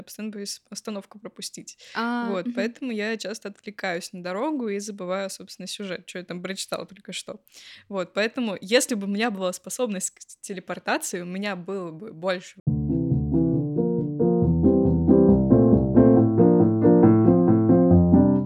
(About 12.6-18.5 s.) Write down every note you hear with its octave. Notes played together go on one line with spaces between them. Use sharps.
D2
C3 E3
D2
C3 E3
D3
F3 A#3
D3
F3 A#3
E2
E3 G3 C4 G4
E2
E3 G3 C4 G4
C2
A#2 A3 C4
C2
A#2 A3 C4
A2
F3 A#3 D4
A2
F3 A#3 D4
A2
F3 C4
A2
F3 C4
F2
C3 G3 D4